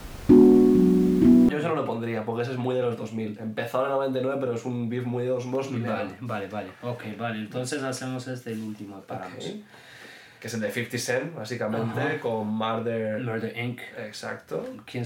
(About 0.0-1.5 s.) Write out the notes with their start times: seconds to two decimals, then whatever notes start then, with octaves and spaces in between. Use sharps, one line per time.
0.29 G#3 B3 D4 F#4
0.75 F#3
1.22 B3 E4